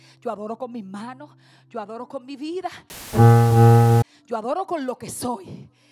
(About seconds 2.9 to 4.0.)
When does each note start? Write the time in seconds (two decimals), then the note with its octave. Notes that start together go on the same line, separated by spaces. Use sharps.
3.14 A#2
3.53 A#2